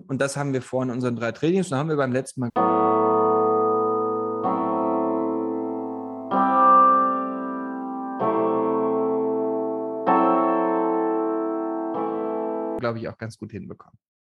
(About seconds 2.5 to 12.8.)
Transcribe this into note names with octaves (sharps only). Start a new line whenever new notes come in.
A2 F#3 B3
F#3 A3 C4 E4
G3 C4 G4
C3 F#3 A3 E4
F#3 C4 E4 A4
E3 A3 E4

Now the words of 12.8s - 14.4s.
glaube ich, auch ganz gut hinbekommen.